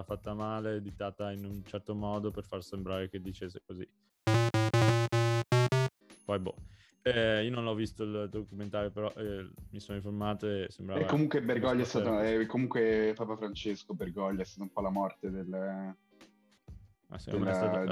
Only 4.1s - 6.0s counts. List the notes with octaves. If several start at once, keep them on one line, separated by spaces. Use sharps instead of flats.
A2
A#2
A2
A#2
A2
A#2
A#2
B2
C3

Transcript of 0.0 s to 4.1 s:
fatta male, editata in un certo modo per far sembrare che dicesse così.